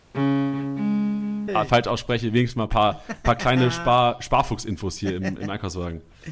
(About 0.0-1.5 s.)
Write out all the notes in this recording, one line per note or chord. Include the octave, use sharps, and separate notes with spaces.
C#3
G#3